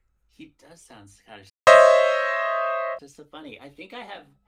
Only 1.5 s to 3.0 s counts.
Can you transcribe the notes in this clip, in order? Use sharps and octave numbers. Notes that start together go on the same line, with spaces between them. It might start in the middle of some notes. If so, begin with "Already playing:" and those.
C5 C#5 D#5 E5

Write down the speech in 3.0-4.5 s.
That's so funny. I think I have